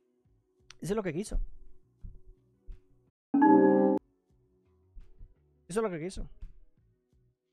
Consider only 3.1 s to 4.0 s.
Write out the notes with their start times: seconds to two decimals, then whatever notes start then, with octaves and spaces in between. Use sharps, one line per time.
3.34 C#4
3.42 C#3 G3 C4 D#4 G4
3.63 D#4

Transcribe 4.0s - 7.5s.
Eso es lo que quiso.